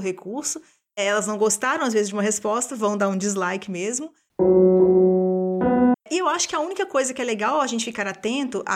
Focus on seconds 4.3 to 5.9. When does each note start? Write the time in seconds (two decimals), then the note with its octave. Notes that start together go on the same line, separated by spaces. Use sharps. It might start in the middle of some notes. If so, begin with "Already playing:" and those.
4.39 F#3
4.80 F#3
5.61 B3